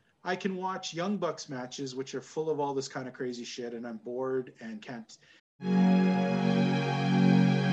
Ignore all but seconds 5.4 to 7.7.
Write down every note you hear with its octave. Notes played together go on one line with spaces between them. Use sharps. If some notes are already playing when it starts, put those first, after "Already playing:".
C#3 F#3 A#3 G#5
G5